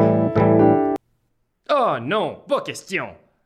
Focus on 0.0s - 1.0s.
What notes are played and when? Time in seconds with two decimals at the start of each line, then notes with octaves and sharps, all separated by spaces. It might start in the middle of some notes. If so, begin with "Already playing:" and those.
Already playing: A2 E3 G3 E4 A4
0.36 A2 E3 G3 E4 A4
0.59 D4 G4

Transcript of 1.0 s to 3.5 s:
Oh non, pas question.